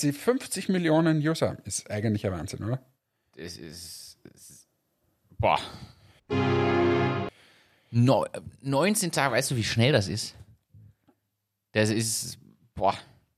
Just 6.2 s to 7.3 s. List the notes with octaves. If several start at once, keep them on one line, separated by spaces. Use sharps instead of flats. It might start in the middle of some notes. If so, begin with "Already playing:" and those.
G2 C3 F4 G#4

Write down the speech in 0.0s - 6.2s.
sie 50 Millionen User haben, ist eigentlich ein Wahnsinn, oder? Das ist, das ist Boah.